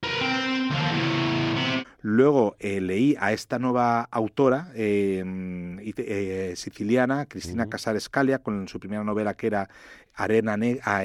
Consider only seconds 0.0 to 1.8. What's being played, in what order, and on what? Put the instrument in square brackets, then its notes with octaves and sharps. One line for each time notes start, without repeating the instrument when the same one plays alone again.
[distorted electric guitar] A#4 B4
C4 G5
D#2 F3
E2 A2
C3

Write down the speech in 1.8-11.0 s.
Luego eh, leí a esta nueva autora eh, siciliana, Cristina Casares Calia, con su primera novela que era Arena,